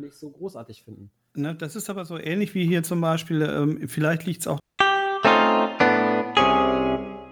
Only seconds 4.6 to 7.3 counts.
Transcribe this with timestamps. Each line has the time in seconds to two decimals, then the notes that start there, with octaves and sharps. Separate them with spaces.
4.80 G4
5.25 A3 C4 C#4 D#4 F4
5.80 A2 B3 D4
6.37 C2 C3 C#4 G#4